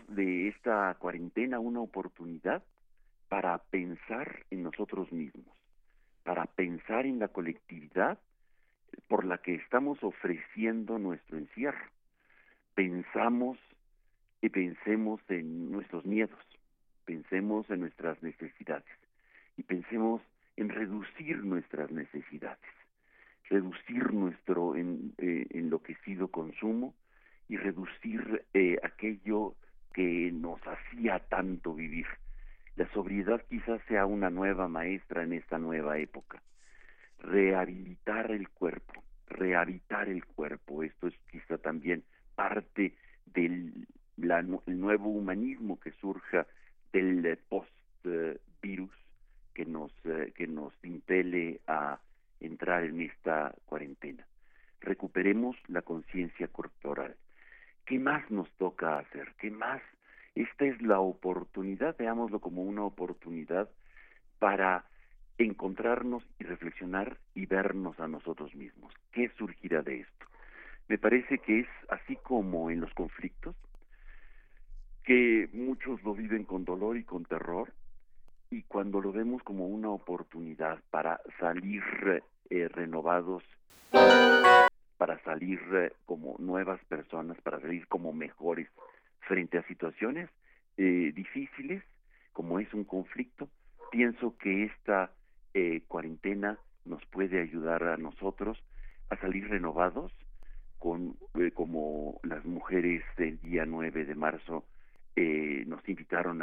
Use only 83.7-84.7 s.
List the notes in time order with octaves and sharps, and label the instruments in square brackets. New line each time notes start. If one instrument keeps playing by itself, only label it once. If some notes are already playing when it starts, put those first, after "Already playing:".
[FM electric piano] G3 C4 D#4 [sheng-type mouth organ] B3 G5
[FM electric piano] A#4 F#6
[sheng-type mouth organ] F#4 B4 [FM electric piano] C#5 B5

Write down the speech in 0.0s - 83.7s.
de esta cuarentena una oportunidad para pensar en nosotros mismos, para pensar en la colectividad por la que estamos ofreciendo nuestro encierro. Pensamos y pensemos en nuestros miedos, pensemos en nuestras necesidades y pensemos en reducir nuestras necesidades, reducir nuestro en, eh, enloquecido consumo y reducir eh, aquello que nos hacía tanto vivir la sobriedad quizás sea una nueva maestra en esta nueva época. Rehabilitar el cuerpo, rehabitar el cuerpo, esto es quizá también parte del nuevo humanismo que surja del post-virus que nos, eh, que nos impele a entrar en esta cuarentena. Recuperemos la conciencia corporal. ¿Qué más nos toca hacer? ¿Qué más esta es la oportunidad, veámoslo como una oportunidad para encontrarnos y reflexionar y vernos a nosotros mismos. ¿Qué surgirá de esto? Me parece que es así como en los conflictos, que muchos lo viven con dolor y con terror, y cuando lo vemos como una oportunidad para salir eh, renovados,